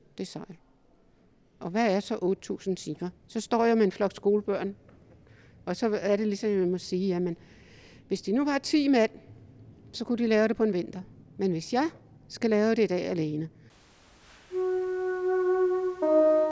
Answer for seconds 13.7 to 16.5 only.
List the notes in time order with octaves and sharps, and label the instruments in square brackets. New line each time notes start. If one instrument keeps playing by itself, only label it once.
[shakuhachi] F#4
[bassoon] D#4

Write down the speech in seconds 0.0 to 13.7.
det sejl. Og hvad er så 8.000 timer? Så står jeg med en flok skolebørn, og så er det ligesom, jeg må sige, jamen, hvis de nu var 10 mand, så kunne de lave det på en vinter. Men hvis jeg skal lave det i dag alene,